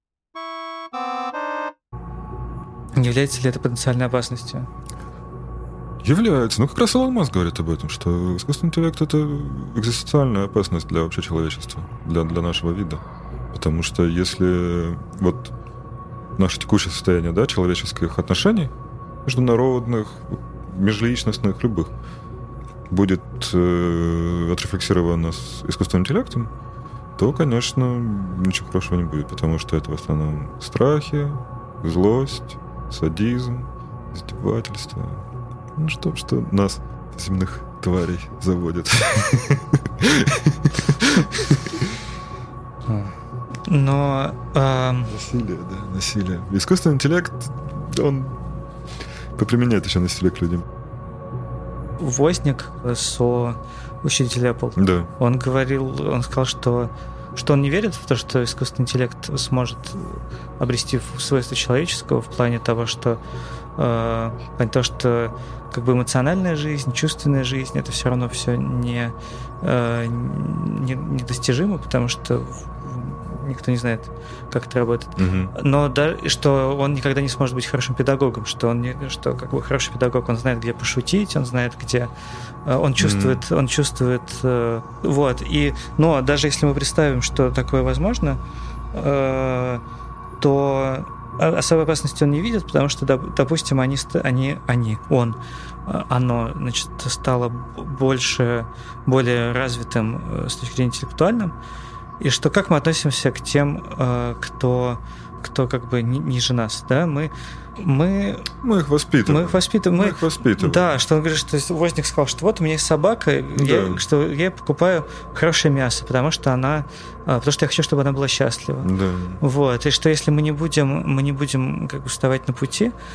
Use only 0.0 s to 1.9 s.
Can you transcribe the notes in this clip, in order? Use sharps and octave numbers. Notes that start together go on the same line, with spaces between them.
E4 C#6
B3 C4 D6 E6
D4 D#4 C5